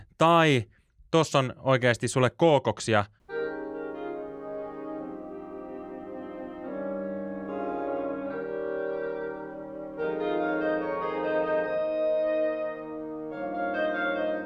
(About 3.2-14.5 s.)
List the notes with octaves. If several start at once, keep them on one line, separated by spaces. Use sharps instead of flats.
D#3 G#3 C#4 G4 A#4
G4 A#4
F4 G#4
D#4 G4
G2 F3 C4 D#4
G2 D#3 G3 C#4
F4 G#4
D#3 G3 C#4 G4 A#4
F2 D#3 G#3 D#4 G4 A#4
F4 G#4
C#5 F5
C5 D#5
A#4 C#5
G#4 C5
C5 D#5
C5 D#5
D#3 A#3 D#4 C5 D#5
G2 F3 A#3 D#4 C#5 F5
C#5 F5
C5 D#5
C#5 F5
C5 D#5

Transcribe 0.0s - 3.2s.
Tai tuossa on oikeasti sulle kookoksia,